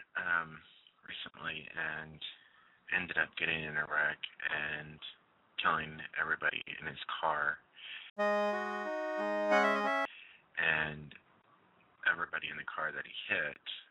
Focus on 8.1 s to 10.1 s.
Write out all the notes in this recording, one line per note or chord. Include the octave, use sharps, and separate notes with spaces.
G#3 D#5
F#4
D#4
G#3
C#4 F#5
E5
D#5
C#4 E5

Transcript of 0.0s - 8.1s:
um, recently and ended up getting in a wreck and killing everybody in his car